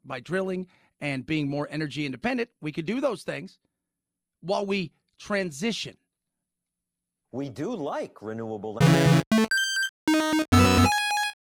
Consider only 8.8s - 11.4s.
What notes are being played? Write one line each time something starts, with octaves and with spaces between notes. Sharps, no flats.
C#3 E3
A3
G6
D#4
F#2 B3 E6
G#5